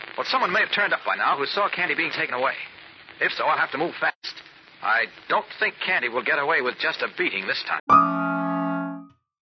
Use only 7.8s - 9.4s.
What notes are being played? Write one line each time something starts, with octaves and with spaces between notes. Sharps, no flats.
F3 A3 C#4 D6 D#6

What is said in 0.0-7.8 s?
Well, someone may have turned up by now who saw Candy being taken away. If so, I'll have to move fast. I don't think Candy will get away with just a beating this time.